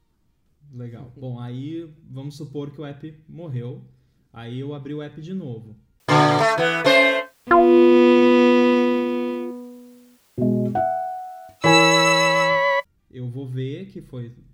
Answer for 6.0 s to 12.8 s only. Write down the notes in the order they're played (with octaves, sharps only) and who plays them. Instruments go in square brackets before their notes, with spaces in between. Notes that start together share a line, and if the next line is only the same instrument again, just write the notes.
[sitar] A#2 D3
A3
E3 B3
A3 C#4 C5
[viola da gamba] B3 [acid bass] F4
[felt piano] B2 G#3
E5 F#5
[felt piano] E3 A#4 G#5 [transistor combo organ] C#5 B5 [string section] E6